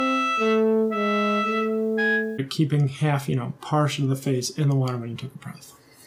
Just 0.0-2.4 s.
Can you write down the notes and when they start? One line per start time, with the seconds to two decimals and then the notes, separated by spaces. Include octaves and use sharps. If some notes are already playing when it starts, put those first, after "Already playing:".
Already playing: C4 E5
0.39 A3
0.92 G#3 E5
1.46 A3
1.98 G#5